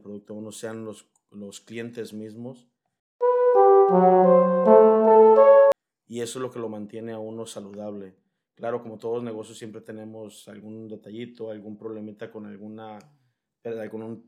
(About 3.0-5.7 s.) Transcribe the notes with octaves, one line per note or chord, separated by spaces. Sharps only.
B4
G4
F#3
C5
A3
A4
C#5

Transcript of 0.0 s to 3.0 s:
producto a uno, sean los, los clientes mismos.